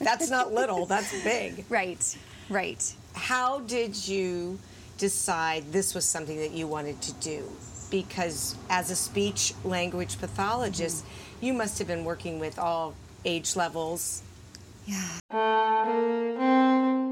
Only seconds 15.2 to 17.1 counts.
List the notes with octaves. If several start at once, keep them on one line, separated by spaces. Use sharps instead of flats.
A3
A#3
C4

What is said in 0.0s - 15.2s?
That's not little, that's big. Right, right. How did you decide this was something that you wanted to do? Because as a speech language pathologist, mm-hmm. you must have been working with all age levels yeah.